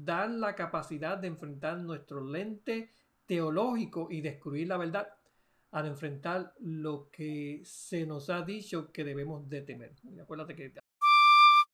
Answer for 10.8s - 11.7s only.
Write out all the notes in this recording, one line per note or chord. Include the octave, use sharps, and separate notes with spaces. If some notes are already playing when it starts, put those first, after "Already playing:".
D6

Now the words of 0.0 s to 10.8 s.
dan la capacidad de enfrentar nuestro lente teológico y descubrir la verdad al enfrentar lo que se nos ha dicho que debemos de temer. acuérdate que